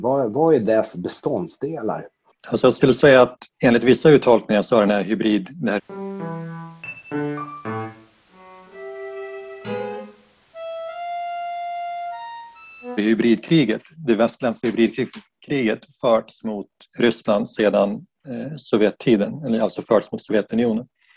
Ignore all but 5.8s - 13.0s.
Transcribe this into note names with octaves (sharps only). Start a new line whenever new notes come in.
G3
E3
E7
D3
D6
A2
F#3
G4 E5
G#3 B3 C5
E5
F5
A#5
E6
B3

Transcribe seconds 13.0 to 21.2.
hybridkriget, det västländska hybridkriget förts mot Ryssland sedan eh, Sovjettiden, eller alltså förts mot Sovjetunionen.